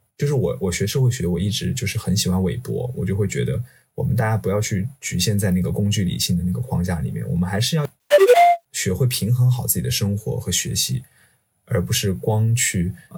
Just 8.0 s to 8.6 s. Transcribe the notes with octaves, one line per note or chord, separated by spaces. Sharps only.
D5
G4
B4
F5